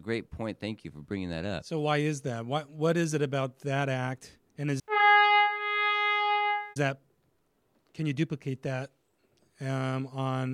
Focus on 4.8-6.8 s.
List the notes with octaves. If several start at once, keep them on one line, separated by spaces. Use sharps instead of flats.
G#4
G#4